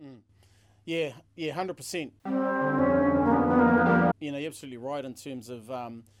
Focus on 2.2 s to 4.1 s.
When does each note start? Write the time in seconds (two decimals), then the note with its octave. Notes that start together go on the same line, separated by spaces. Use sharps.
2.25 G3 C4
2.43 G3
2.61 D3
2.78 F2 C#4
2.97 F2
3.15 F2
3.24 A#3
3.32 F2 B3
3.48 F2 B3
3.59 A#3
3.67 F2
3.78 B3
3.86 G3 A#3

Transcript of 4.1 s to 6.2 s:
You know, you're absolutely right in terms of um,